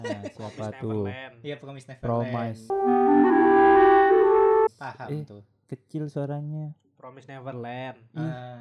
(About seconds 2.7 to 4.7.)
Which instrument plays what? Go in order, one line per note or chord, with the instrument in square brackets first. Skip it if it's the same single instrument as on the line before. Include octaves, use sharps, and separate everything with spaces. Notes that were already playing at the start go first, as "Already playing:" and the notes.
Already playing: [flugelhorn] G4
[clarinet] B3
D4
F#4
[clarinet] E4 [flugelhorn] G4
[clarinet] F#4
A4
[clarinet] G4 [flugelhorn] A4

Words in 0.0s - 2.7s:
Nah, siapa Promise tuh? Iya Promise Neverland. Promise.